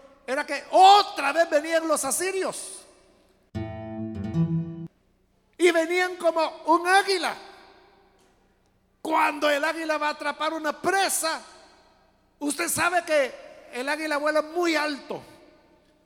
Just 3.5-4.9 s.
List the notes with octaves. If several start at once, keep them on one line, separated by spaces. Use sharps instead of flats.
A2
G2
A2
E3